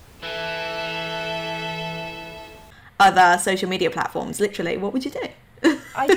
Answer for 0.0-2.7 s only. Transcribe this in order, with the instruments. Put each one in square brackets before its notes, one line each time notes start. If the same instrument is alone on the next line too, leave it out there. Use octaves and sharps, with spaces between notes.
[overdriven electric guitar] E3 [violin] A4 E5